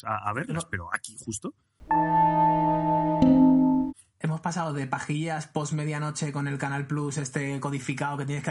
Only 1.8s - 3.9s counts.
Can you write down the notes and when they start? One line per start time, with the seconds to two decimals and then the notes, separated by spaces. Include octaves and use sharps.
1.91 E3 D#4 A5
3.22 C4